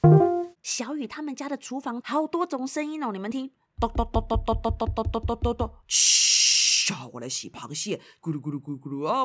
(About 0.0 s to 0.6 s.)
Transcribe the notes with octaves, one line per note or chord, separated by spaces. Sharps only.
D#3 F4
G4
F4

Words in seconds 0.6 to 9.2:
小雨他们家的厨房好多种声音哦，你们听，咚咚咚咚咚咚咚咚咚咚咚咚，嘘。我来洗螃蟹，咕噜咕噜咕噜咕噜啊！